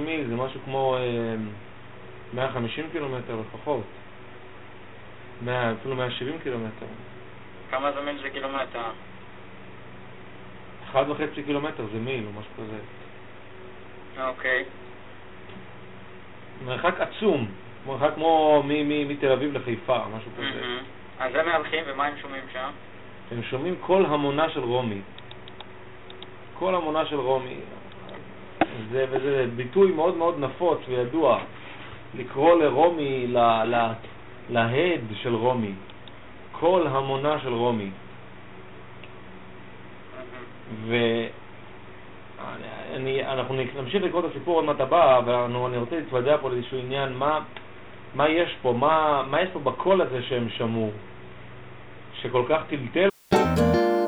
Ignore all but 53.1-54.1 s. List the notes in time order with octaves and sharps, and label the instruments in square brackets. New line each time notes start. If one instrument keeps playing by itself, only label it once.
[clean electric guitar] G3 F#4 A4 [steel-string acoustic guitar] C4 D#4
[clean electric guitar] E2
[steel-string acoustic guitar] G#3 A#3 D4
[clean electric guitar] F4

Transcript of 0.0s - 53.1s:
מיל זה משהו כמו אה, 150 קילומטר לפחות. 100, אפילו 170 קילומטר. כמה זה מיל זה קילומטר? אחד וחצי קילומטר זה מיל או משהו כזה. אוקיי. מרחק עצום, מרחק כמו מתל אביב לחיפה, משהו כזה. אז הם מהלכים, ומה הם שומעים שם? הם שומעים כל המונה של רומי. כל המונה של רומי. זה, וזה ביטוי מאוד מאוד נפוץ וידוע, לקרוא לרומי, ל, ל, להד של רומי. כל המונה של רומי. מהמם. ואני, אנחנו נמשיך לקרוא את הסיפור עוד מעט הבא, אבל אני רוצה להתוודע פה לאיזשהו עניין, מה, מה יש פה, מה, מה יש פה בקול הזה שהם שמעו, שכל כך טלטל